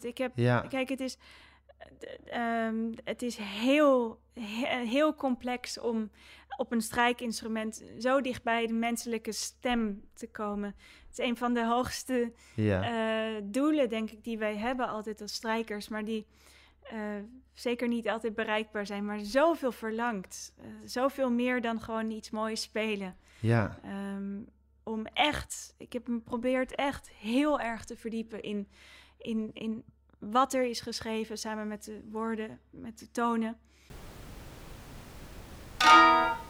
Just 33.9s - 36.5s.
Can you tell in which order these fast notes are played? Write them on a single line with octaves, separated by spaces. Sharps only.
B3 D#4 A#4 E4